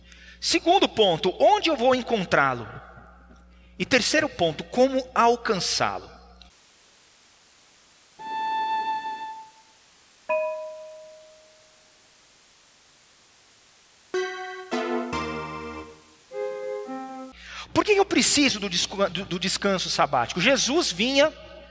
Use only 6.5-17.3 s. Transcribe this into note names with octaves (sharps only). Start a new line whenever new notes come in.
A5
D#5 B5 D#7
F#4 G6 B6
B3 F4 A4 E5
D#2 A#4 C6 D6 E7
G#4 C5
C4